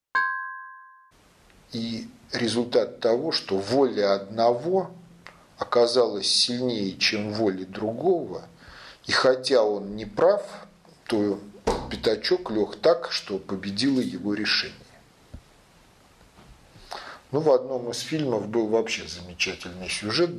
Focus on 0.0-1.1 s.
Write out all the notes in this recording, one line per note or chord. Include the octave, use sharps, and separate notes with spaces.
C6 G6 G#6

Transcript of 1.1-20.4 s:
и результат того, что воля одного оказалась сильнее, чем воля другого, и хотя он не прав, то пятачок лег так, что победило его решение. Ну, в одном из фильмов был вообще замечательный сюжет.